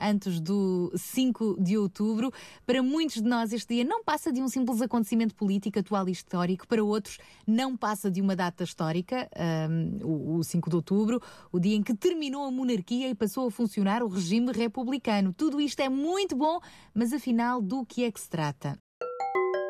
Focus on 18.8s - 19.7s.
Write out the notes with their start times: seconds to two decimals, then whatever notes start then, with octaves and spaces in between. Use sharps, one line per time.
19.01 B4
19.20 G5
19.35 F#4
19.54 D5